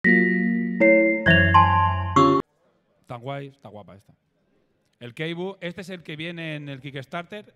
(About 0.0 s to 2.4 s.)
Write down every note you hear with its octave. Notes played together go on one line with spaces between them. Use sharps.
F#3 A#3 F4 A#6 B6
A3 E4 C#5 C7
F#2 E3 C5 C#5 E5 G#6 F7
G#5 A5 C6
D3 C#4 F4 G4 C#6 E6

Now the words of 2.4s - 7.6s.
Tan guay, está guapa esta. El Keibu, este es el que viene en el Kickstarter.